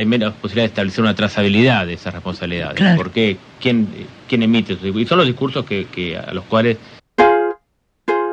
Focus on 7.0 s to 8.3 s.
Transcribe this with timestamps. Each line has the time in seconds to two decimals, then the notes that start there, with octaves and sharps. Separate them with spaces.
7.18 F4 G#4 C5 F5
8.08 F4 G#4 C5 F5